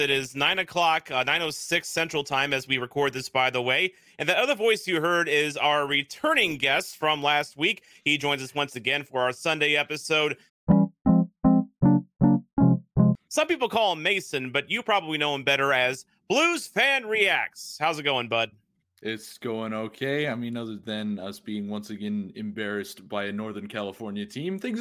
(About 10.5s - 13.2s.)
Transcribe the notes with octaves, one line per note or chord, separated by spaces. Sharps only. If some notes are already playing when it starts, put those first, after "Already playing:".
E3 G3 A#3 C#4
F3 G#3 C4
F3 G#3 C4
C#3 F#3 A#3 D4
C#3 F#3 A#3 D4
C3 F3 G#3 C#4
C3 F3 G#3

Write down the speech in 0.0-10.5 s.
It is nine o'clock, uh, nine oh six Central Time as we record this. By the way, and the other voice you heard is our returning guest from last week. He joins us once again for our Sunday episode.